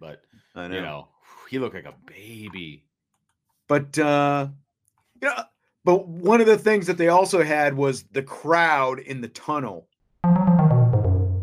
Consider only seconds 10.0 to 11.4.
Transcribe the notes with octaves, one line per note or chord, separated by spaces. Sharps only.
F3
F#3
F3
D#3
B2
A#2
G#2
F#2